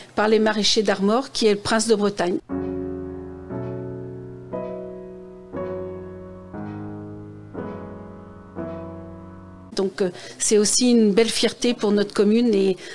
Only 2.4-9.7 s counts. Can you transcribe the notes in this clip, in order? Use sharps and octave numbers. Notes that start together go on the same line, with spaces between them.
E2 C#3 F#3 C#4 F#4
B2 F#3 C#4 E4 A4
F#3 B3 E4 B4 D#5
F#2 E3 B3 F#4 C#5
G#2 D#3 G#3
F#2 E3 G#3 B3
F#2 E3 B3 E4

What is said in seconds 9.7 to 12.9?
Donc euh, c'est aussi une belle fierté pour notre commune et,